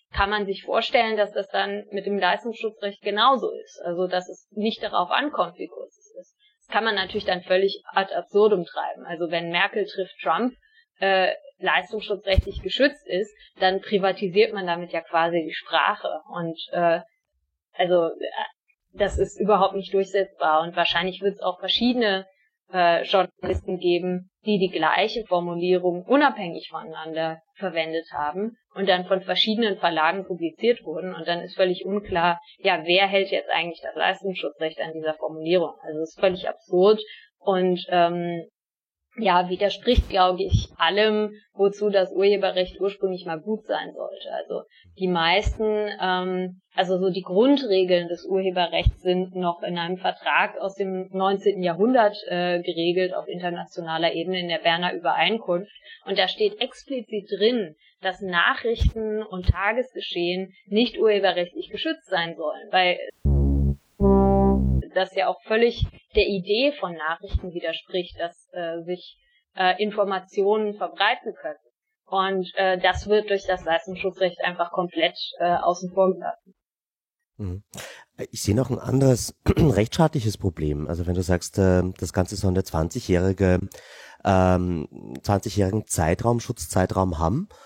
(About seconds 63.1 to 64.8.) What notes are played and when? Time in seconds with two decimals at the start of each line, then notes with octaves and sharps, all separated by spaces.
63.25 C#2
64.01 C2 G3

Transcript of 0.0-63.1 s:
kann man sich vorstellen, dass das dann mit dem Leistungsschutzrecht genauso ist. Also, dass es nicht darauf ankommt, wie kurz es ist. Kann man natürlich dann völlig ad absurdum treiben. Also, wenn Merkel trifft Trump, äh, leistungsschutzrechtlich geschützt ist, dann privatisiert man damit ja quasi die Sprache. Und äh, also äh, das ist überhaupt nicht durchsetzbar. Und wahrscheinlich wird es auch verschiedene äh, Journalisten geben, die die gleiche Formulierung unabhängig voneinander verwendet haben und dann von verschiedenen Verlagen publiziert wurden und dann ist völlig unklar, ja, wer hält jetzt eigentlich das Leistungsschutzrecht an dieser Formulierung? Also es ist völlig absurd und ähm, ja, widerspricht, glaube ich, allem, wozu das Urheberrecht ursprünglich mal gut sein sollte. Also die meisten, ähm, also so die Grundregeln des Urheberrechts sind noch in einem Vertrag aus dem 19. Jahrhundert äh, geregelt auf internationaler Ebene in der Berner Übereinkunft. Und da steht explizit drin, dass Nachrichten und Tagesgeschehen nicht urheberrechtlich geschützt sein sollen, weil